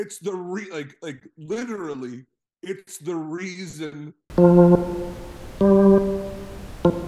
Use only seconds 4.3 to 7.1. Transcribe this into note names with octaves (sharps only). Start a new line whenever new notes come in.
F3
G3
F3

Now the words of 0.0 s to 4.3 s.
it's the re like like literally, it's the reason